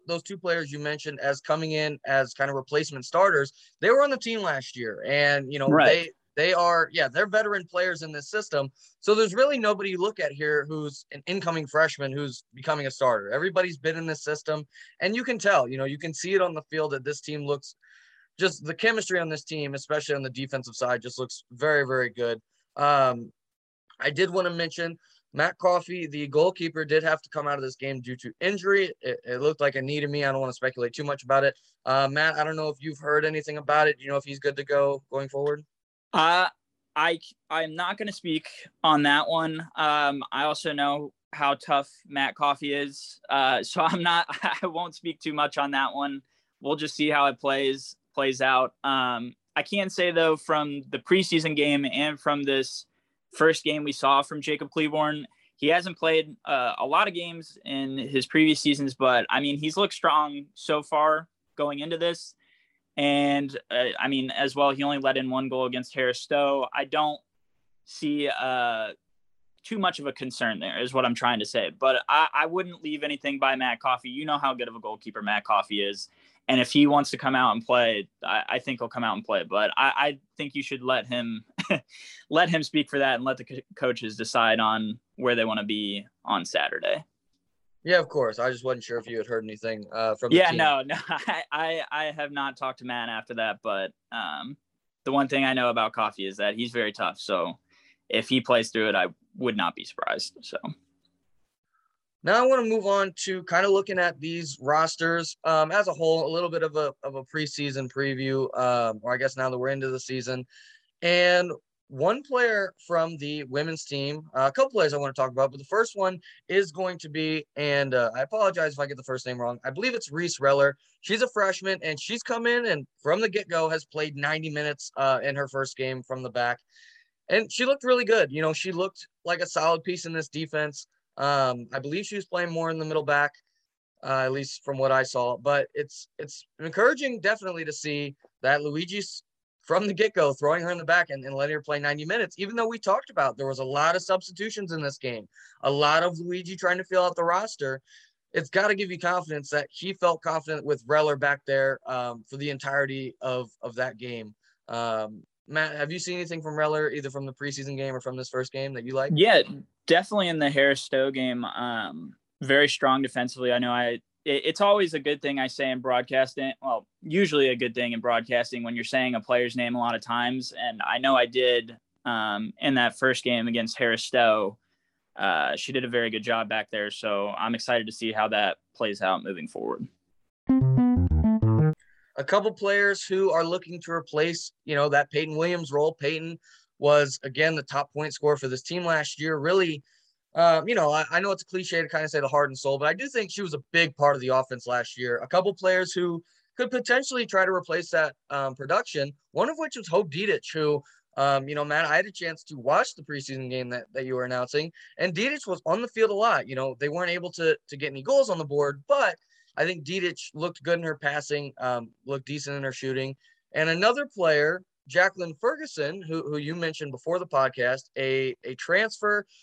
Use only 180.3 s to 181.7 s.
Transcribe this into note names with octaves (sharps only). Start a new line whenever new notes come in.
C4
C3
B3
F2
D#2
A3
A2
D#3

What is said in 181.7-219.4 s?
A couple players who are looking to replace, you know, that Peyton Williams role. Peyton was again the top point scorer for this team last year. Really um, you know, I, I, know it's a cliche to kind of say the heart and soul, but I do think she was a big part of the offense last year. A couple players who could potentially try to replace that um, production, one of which was Hope Didich, who, um, you know, Matt, I had a chance to watch the preseason game that, that you were announcing, and Didich was on the field a lot. You know, they weren't able to, to get any goals on the board, but I think Didich looked good in her passing, um, looked decent in her shooting. And another player Jacqueline Ferguson, who, who you mentioned before the podcast, a, a transfer